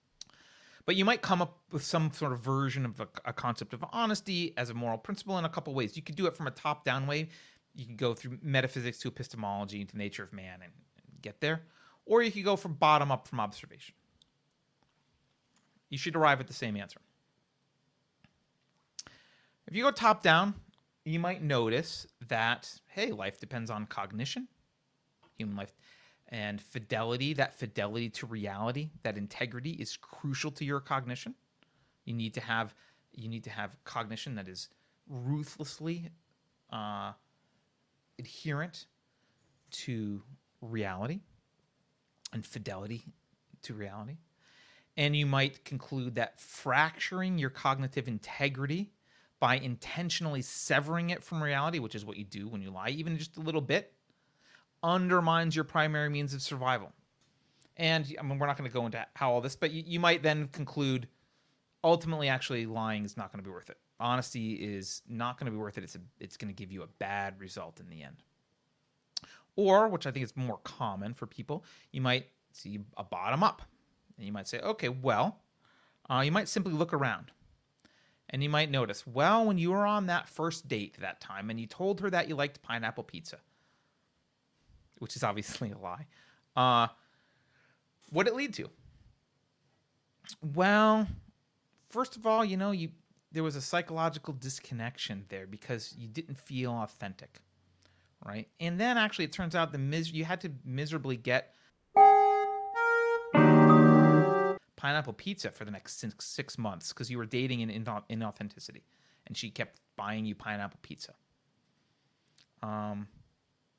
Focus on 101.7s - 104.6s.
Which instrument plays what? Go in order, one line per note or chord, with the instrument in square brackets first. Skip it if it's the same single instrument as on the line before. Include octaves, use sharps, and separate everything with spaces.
[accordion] G#4 [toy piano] G5
[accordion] A#4
[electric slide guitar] D#3 D4 [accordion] F#3 G4 [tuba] A#3
[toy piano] D#6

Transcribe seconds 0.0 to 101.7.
But you might come up with some sort of version of a, a concept of honesty as a moral principle in a couple ways. You could do it from a top down way. You can go through metaphysics to epistemology to nature of man and, and get there. Or you could go from bottom up from observation you should arrive at the same answer. If you go top down, you might notice that, hey, life depends on cognition, human life, and fidelity. That fidelity to reality, that integrity is crucial to your cognition. You need to have you need to have cognition that is ruthlessly uh, adherent to reality and fidelity to reality and you might conclude that fracturing your cognitive integrity by intentionally severing it from reality, which is what you do when you lie, even just a little bit, undermines your primary means of survival. And I mean, we're not going to go into how all this, but you, you might then conclude ultimately, actually, lying is not going to be worth it. Honesty is not going to be worth it. It's a, it's going to give you a bad result in the end. Or, which I think is more common for people, you might see a bottom up, and you might say, okay, well, uh, you might simply look around and you might notice, well, when you were on that first date that time and you told her that you liked pineapple pizza, which is obviously a lie, uh, what it lead to? Well, first of all, you know, you there was a psychological disconnection there because you didn't feel authentic, right? And then actually, it turns out the mis- you had to miserably get